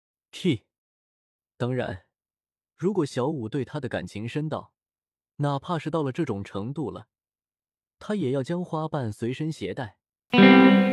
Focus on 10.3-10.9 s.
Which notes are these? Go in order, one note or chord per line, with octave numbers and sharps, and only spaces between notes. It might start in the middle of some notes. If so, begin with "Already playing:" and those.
G3 B3 C4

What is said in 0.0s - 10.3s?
T，当然。如果小五对他的感情深到，哪怕是到了这种程度了，他也要将花瓣随身携带，